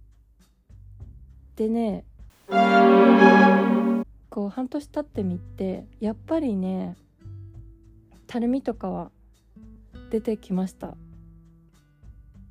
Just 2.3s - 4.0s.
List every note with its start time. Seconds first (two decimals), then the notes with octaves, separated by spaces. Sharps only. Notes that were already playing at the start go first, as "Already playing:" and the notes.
2.51 G3 A#3 C#4 F5
3.18 G#5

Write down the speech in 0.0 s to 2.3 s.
でね